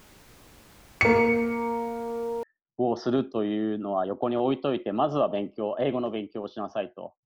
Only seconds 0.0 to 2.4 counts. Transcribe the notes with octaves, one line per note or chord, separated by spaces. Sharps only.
A#3 C#7